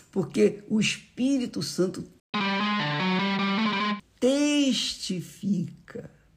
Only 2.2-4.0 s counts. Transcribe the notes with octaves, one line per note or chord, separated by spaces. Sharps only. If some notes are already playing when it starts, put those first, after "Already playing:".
G#3
G3
G#3
D3
F#3
G3
G3
A3
G#3
G3
G#3